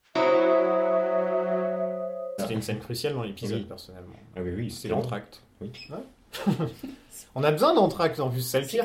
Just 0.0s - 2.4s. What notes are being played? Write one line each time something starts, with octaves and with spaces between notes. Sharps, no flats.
F#3 E4 C5 C#5 E5 D#6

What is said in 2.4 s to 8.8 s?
C'était une scène cruciale dans l'épisode, Oui. personnellement. Ah oui, oui. C'est l'entracte. Oui. Ouais. On a besoin d'entracte en plus, ça le C'est pire.